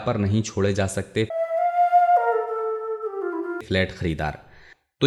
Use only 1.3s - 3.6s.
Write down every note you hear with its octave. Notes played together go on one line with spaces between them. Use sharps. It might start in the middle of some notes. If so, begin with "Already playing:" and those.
Already playing: E5
F5
A#4
A4
A4
A4
G4
F4
E4
F4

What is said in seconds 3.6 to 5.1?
फ्लैट खरीदार। तो